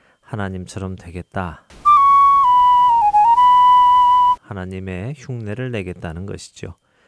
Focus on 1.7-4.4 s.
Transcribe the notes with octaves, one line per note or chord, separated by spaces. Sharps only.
D6
C#6
B5
A#5
G#5
G#5
A#5
B5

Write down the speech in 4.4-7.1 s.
하나님의 흉내를 내겠다는 것이죠.